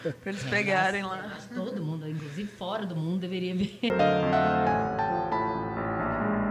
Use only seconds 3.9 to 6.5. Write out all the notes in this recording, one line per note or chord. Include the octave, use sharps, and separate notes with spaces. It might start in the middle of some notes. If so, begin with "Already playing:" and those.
Already playing: F2 F#3 A3 A4 A#4 C5
D3 D#5 F5
F2
E5 F#5
A3
A1 F#5 G#5
A1
G5 A5
F3
A2 A5 B5
A1
A1
A#1
G#3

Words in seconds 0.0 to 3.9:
para eles é, pegarem lá. Todo mundo, inclusive fora do mundo, deveria ver.